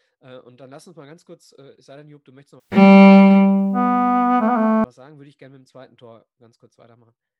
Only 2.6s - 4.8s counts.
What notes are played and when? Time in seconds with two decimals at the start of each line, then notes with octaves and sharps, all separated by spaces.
2.73 G3
3.73 B3
4.41 A3
4.49 B3
4.57 A3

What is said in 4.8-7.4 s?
was sagen, würde ich gerne mit dem zweiten Tor ganz kurz weitermachen.